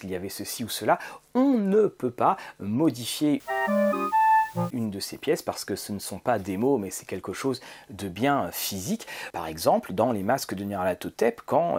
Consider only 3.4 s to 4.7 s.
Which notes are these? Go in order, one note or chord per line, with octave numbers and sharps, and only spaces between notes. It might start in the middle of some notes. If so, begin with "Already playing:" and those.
G4 E5 G5 A#5
G#3 D5
G3 C#4 F4 G4 D#6
A5
A#2 D3 F3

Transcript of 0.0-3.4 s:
il y avait ceci ou cela, on ne peut pas modifier